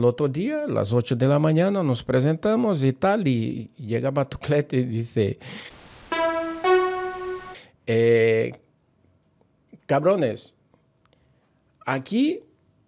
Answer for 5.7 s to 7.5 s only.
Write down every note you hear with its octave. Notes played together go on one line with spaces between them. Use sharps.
E4
F#4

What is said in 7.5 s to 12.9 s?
eh, cabrones, aquí